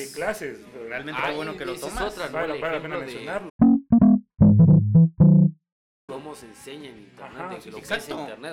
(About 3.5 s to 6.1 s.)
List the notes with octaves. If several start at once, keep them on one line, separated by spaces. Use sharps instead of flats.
A#3 C#4
A#3
G#3 B3
G#2 E3 G#3
E3
D#3 F#3
E3
D#3 F#3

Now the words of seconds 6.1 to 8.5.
cómo se enseña en internet, Ajá, sí, lo que es internet.